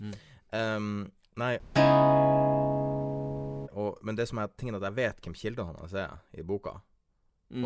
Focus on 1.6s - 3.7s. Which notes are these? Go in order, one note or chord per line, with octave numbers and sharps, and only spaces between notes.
C#3 G#3 B3 C#4 D#4 E4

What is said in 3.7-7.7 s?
og, men det som er tingen at jeg vet hvem kildene hans er i boka. Mm.